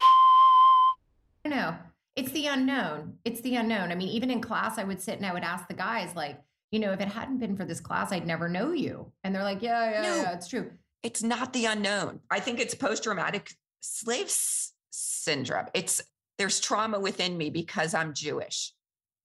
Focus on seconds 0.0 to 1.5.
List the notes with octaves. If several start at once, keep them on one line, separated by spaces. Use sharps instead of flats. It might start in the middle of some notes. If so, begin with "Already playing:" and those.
C6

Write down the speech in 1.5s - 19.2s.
no. It's the unknown. It's the unknown. I mean, even in class, I would sit and I would ask the guys, like, you know, if it hadn't been for this class, I'd never know you. And they're like, yeah, yeah, no, yeah, it's true. It's not the unknown. I think it's post traumatic slave s- syndrome. It's there's trauma within me because I'm Jewish.